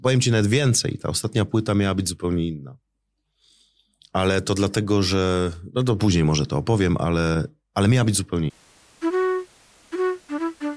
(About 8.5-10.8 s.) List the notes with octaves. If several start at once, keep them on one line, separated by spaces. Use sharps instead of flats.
E4
F#4
E4
F#4
D4
E4
D4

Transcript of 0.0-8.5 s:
Powiem ci nawet więcej. Ta ostatnia płyta miała być zupełnie inna. Ale to dlatego, że, no to później może to opowiem, ale, ale miała być zupełnie